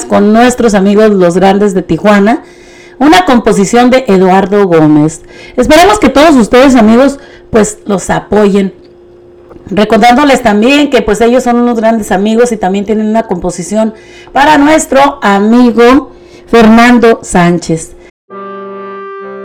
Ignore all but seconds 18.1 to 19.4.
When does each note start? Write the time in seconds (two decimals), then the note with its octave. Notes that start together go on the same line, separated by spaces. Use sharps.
18.30 B2 G3 G4
19.21 C3 G3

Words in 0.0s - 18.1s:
con nuestros amigos los grandes de Tijuana. Una composición de Eduardo Gómez. Esperemos que todos ustedes amigos pues los apoyen. Recordándoles también que pues ellos son unos grandes amigos y también tienen una composición para nuestro amigo Fernando Sánchez.